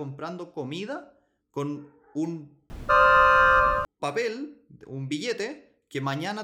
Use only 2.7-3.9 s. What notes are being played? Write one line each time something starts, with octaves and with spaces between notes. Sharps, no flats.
C5 D5 D#6 F6